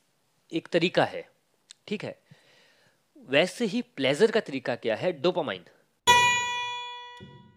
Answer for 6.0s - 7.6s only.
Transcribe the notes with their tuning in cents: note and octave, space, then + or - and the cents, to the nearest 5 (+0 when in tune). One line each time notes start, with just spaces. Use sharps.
B4 -25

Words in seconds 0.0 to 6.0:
एक तरीका है, ठीक है? वैसे ही प्लेजर का तरीका क्या है? Dopamine